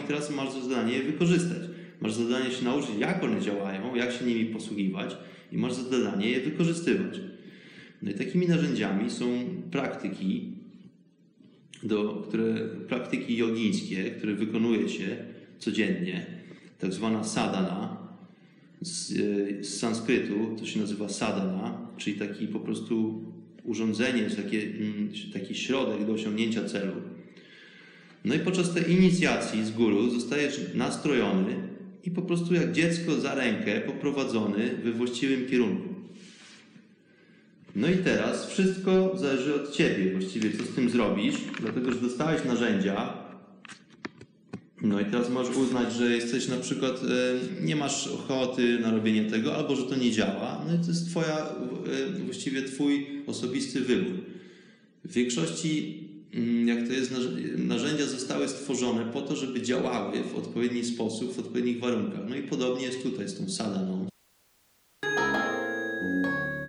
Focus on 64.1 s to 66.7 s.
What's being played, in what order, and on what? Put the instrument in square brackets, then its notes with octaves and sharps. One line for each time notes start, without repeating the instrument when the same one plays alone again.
[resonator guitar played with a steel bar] G#4 [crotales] G#6
[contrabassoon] C#2 [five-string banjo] B3 E4 A#4
[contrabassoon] A2 [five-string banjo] A3 G#4 [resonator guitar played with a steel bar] A#3 C4
[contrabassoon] F#2
[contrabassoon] D1 [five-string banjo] C#5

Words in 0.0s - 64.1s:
i teraz masz zadanie je wykorzystać. Masz zadanie się nauczyć, jak one działają, jak się nimi posługiwać i masz zadanie je wykorzystywać. No i takimi narzędziami są praktyki, do, które, praktyki jogińskie, które wykonuje się codziennie, tak zwana sadhana, z, e, z sanskrytu, to się nazywa sadhana, czyli taki po prostu urządzenie, taki, mm, taki środek do osiągnięcia celu. No i podczas tej inicjacji z góru zostajesz nastrojony i po prostu jak dziecko za rękę poprowadzony we właściwym kierunku. No i teraz wszystko zależy od Ciebie właściwie, co z tym zrobisz, dlatego że dostałeś narzędzia. No i teraz możesz uznać, że jesteś na przykład, e, nie masz ochoty na robienie tego, albo że to nie działa. No i to jest Twoja, e, właściwie Twój osobisty wybór. W większości, jak to jest, narzędzia zostały stworzone po to, żeby działały w odpowiedni sposób, w odpowiednich warunkach. No i podobnie jest tutaj z tą sadaną,